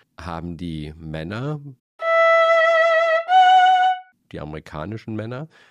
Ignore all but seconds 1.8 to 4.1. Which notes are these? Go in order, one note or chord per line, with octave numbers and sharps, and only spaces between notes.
E5
F#5